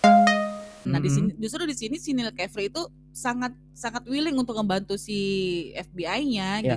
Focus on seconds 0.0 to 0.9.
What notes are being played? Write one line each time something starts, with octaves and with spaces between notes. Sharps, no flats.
G#3 F5
D#5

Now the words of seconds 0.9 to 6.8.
Nah di Hmm, sini justru di sini si Neil Caffrey itu sangat sangat willing untuk membantu si FBI-nya Ya.